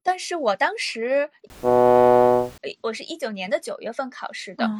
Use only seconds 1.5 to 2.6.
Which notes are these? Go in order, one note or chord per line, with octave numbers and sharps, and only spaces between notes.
B2